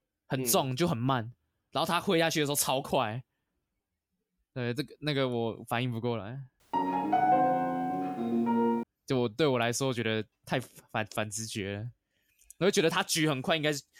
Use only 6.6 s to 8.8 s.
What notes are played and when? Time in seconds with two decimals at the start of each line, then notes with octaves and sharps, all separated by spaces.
6.73 F#2 A#5
6.93 G#5
7.03 G#2
7.12 F#5
7.31 F2 C5
7.89 F#2
8.18 A#2
8.32 A#2
8.46 A#2 A#4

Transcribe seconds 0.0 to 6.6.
很重就很慢，嗯、然后他挥下去的时候超快。对，这个那个我反应不过来，